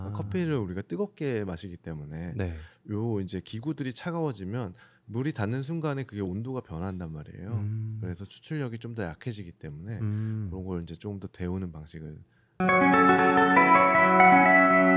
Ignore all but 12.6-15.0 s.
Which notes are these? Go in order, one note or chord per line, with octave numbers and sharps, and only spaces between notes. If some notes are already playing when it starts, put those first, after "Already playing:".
Already playing: F#3
C#5
C#4
A4
F#4
F#3 A4
A4
E4 B4
C#5
F#3 E5
F#5
C#4
E5
F#3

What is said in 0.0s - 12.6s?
그러니까 커피를 우리가 뜨겁게 마시기 때문에 네. 요 이제 기구들이 차가워지면 물이 닿는 순간에 그게 온도가 변한단 말이에요. 음. 그래서 추출력이 좀 더 약해지기 때문에 음. 그런 걸 이제 조금 더 데우는 방식을